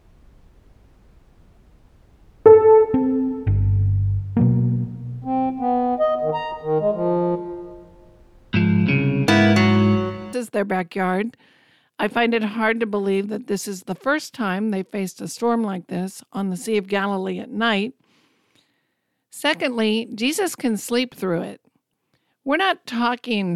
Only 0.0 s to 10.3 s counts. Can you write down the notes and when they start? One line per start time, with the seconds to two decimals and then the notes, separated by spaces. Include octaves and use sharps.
2.46 A4
2.94 C4
3.47 G1
4.37 B2 F#3 A#3
5.24 C4
5.60 B3
5.99 D#5
6.22 D#3
6.34 A#5
6.61 D#3
6.79 G#3
6.93 F3
8.54 G#2 F3
8.87 C2 C#3
9.28 G#2 A#3 B3 E4
9.56 F#3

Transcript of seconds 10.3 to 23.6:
is their backyard. I find it hard to believe that this is the first time they faced a storm like this on the Sea of Galilee at night. Secondly, Jesus can sleep through it. We're not talking